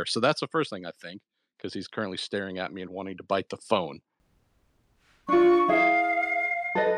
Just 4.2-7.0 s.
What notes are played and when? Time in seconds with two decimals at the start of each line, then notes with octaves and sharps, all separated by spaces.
5.29 D4 F4 C#6
5.68 E4 G#4 E5 F5
6.75 A4 B4 D#5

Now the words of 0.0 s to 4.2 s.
So that's the first thing I think because he's currently staring at me and wanting to bite the phone.